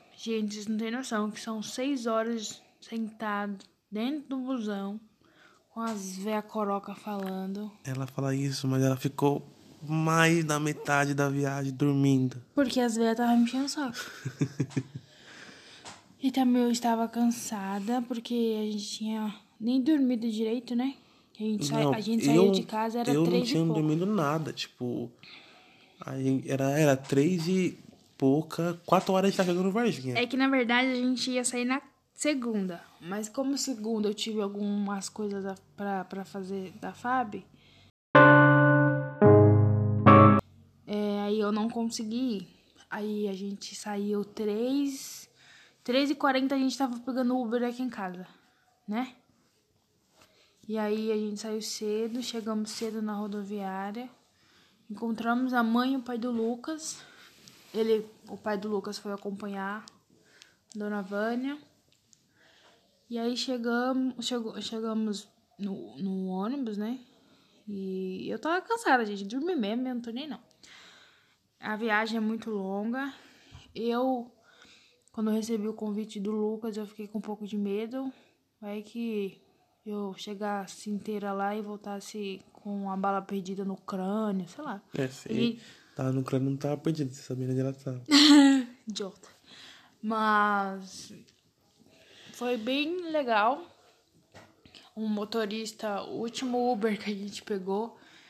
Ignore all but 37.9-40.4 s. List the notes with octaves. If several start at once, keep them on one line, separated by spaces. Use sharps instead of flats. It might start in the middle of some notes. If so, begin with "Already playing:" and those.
C#3 D4 C5 D5 A5 F#6
G#2 C3 G#3
G#2 C3 C#5 D6 E6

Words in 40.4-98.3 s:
é, aí eu não consegui ir. Aí a gente saiu três três e quarenta a gente tava pegando Uber aqui em casa, né? E aí a gente saiu cedo, chegamos cedo na rodoviária, encontramos a mãe e o pai do Lucas. Ele, o pai do Lucas foi acompanhar a Dona Vânia. E aí chegamos, chegou, chegamos no, no ônibus, né? E eu tava cansada, gente. Dormi mesmo, eu não tô nem não. A viagem é muito longa. Eu, quando eu recebi o convite do Lucas, eu fiquei com um pouco de medo. Vai que eu chegasse inteira lá e voltasse com a bala perdida no crânio, sei lá. É, sim. E... Tava no crânio, não tava perdido, você sabia onde ela tava. Idiota. Mas foi bem legal. Um motorista, o último Uber que a gente pegou,